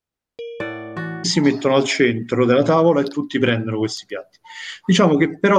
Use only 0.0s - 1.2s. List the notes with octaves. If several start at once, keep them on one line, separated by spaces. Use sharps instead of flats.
A#4
A2 D5 F#5
E3 F#4 A6